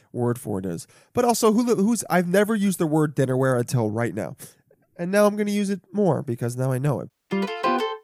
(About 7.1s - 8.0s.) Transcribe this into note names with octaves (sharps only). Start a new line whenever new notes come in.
G3 F4
B4
F4 A4
B3 F4 G4 B4 C5
A4 C5